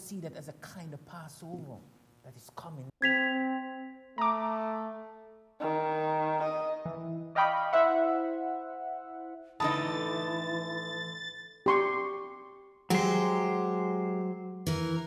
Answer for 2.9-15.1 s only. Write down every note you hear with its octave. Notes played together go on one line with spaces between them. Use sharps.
C4 G#6 B6 F7
A3 A#5 D6
D#3
D#5
E3
D5 D#5 F5 G5 B5 C#6
E4 C5 E5 F#5
A2 D3 E3 D#4 A5 B5 D#6 A6
G4 C6 C#6
F#3 G#3 G4 C5
E3 A#4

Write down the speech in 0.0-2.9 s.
see that as a kind of Passover that is coming,